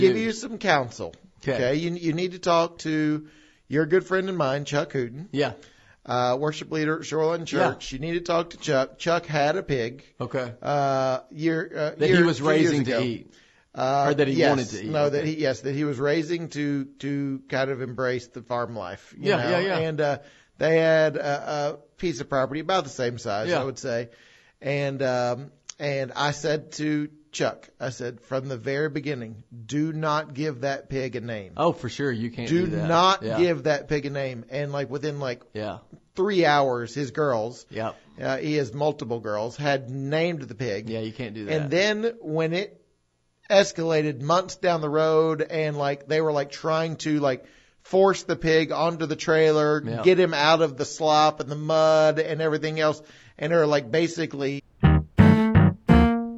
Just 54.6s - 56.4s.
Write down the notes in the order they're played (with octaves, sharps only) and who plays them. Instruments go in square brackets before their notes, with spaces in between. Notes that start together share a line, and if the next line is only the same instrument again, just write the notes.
[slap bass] D#2 D#3 G3
[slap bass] G2 D#3 F#3 [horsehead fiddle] A3
[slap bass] G2 D#3 F#3
[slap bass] D2 D3 F3 [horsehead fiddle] A#3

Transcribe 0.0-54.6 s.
give you some counsel. 'Kay. Okay. You you need to talk to your good friend and mine, Chuck Hooten, yeah, uh, worship leader at Shoreline Church. Yeah. You need to talk to Chuck. Chuck had a pig. okay, Uh, year, uh, that year- he was raising to eat. Uh, Or that he yes, wanted to eat, No, okay. that he yes that he was raising to to kind of embrace the farm life. you Yeah, know? yeah, yeah. And uh, they had a, a piece of property about the same size, Yeah. I would say. And um, and I said to Chuck, I said from the very beginning, do not give that pig a name. Oh, for sure, you can't do, that. do not yeah. give that pig a name. And like within like Yeah, three hours, his girls, yep, uh, he has multiple girls, had named the pig. yeah, you can't do that. And then when it escalated months down the road and like they were like trying to like force the pig onto the trailer, Yeah. get him out of the slop and the mud and everything else. And they're like basically,